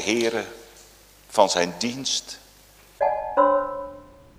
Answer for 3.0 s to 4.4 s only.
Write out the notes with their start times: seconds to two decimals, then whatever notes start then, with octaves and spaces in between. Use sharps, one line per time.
3.01 D5 D#5 F#5 G#5 A5
3.37 D4 C5 C#5 B5 C6 E6